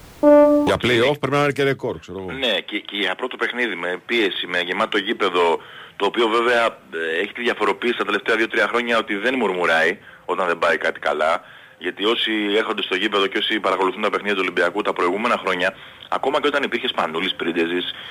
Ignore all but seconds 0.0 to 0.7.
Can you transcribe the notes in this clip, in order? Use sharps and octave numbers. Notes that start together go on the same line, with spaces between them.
D4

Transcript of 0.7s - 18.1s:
Για play-off πρέπει να είναι και ρεκόρ, ξέρω εγώ. Ναι, και, και για πρώτο παιχνίδι με πίεση, με γεμάτο γήπεδο, το οποίο βέβαια ε, έχει τη διαφοροποίηση τα τελευταία 2-3 χρόνια ότι δεν μουρμουράει όταν δεν πάει κάτι καλά. Γιατί όσοι έρχονται στο γήπεδο και όσοι παρακολουθούν τα παιχνίδια του Ολυμπιακού τα προηγούμενα χρόνια, ακόμα και όταν υπήρχε Σπανούλης, Πρίντεζης,